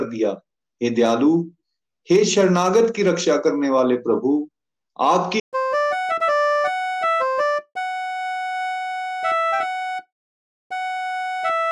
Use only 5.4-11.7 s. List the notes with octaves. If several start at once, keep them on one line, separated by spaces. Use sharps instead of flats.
C5
D5
F#5
E5
E5
D5
F#5
E5
C5
D5
F#5
E5
G5
F#5
F#5
E5